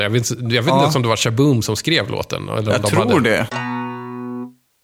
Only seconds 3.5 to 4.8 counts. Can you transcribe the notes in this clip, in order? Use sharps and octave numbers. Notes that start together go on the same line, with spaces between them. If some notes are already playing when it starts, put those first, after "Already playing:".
B2 B3 A#5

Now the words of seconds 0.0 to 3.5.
Jag vet, inte- jag vet Ja. inte ens om det var Shaboom som skrev låten. Eller jag de tror hade- det.